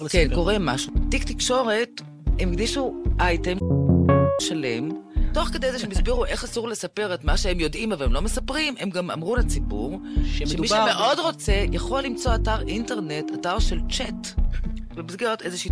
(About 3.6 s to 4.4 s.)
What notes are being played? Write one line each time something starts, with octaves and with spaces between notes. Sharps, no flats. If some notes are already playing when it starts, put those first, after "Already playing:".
Already playing: F2 B4
C#3
F2
C#3 C#5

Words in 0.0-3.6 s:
לספר. כן, קורה משהו. תיק תקשורת, הם הקדישו אייטם